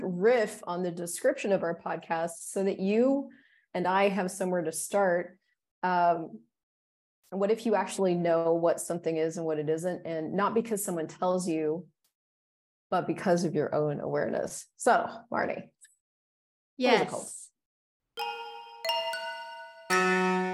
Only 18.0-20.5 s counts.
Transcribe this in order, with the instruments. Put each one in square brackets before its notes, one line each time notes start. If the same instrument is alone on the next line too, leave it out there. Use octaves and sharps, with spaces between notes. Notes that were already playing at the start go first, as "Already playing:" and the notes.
[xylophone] A#4 G#5 A#5
E5 A#5
F#6
[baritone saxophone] F#3 [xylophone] F#6 A6 A#6